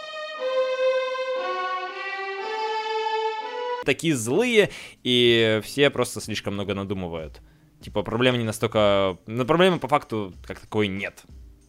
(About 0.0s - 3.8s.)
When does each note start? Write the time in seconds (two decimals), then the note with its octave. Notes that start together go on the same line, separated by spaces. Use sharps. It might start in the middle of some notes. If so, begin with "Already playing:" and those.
Already playing: D#5
0.39 C5
1.40 F#4
1.91 G4
2.42 A4
3.43 B4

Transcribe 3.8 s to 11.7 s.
такие злые, и все просто слишком много надумывают. Типа проблемы не настолько... Но проблемы по факту как такой нет.